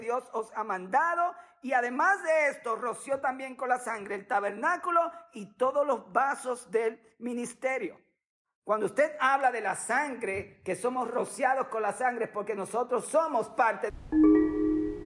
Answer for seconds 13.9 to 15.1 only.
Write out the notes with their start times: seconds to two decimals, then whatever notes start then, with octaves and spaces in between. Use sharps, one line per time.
14.12 D#4
14.24 G#4
14.35 F4